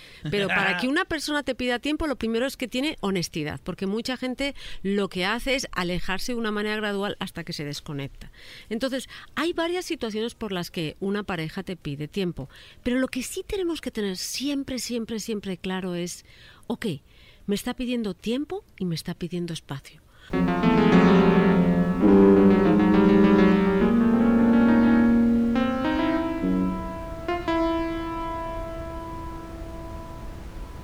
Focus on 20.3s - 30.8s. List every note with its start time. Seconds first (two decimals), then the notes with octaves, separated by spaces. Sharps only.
20.33 F2 F#3
20.48 F3
20.63 E2 A3
20.77 G#3
20.92 F2 F#3
21.07 G3
21.21 F#3
21.35 F#3
22.01 G#2 G3
22.07 G2 G#3
22.22 G3
22.36 G2 F#3
22.50 F#3
22.55 G2
22.65 G#2 F3
22.79 F#3
22.94 G3
23.09 G3
23.24 G3
23.38 F#3
23.52 F#3
23.67 G3
23.81 A#2 G#3
24.01 A3
24.14 C4
24.20 C#4
24.39 D4
24.53 C#4
24.68 D#4
24.83 C#4
25.55 C4
25.85 D#4
25.99 E4
26.42 F#2
27.28 F4
27.48 E4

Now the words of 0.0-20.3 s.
Pero para que una persona te pida tiempo, lo primero es que tiene honestidad, porque mucha gente lo que hace es alejarse de una manera gradual hasta que se desconecta. Entonces, hay varias situaciones por las que una pareja te pide tiempo, pero lo que sí tenemos que tener siempre, siempre, siempre claro es, ok, me está pidiendo tiempo y me está pidiendo espacio.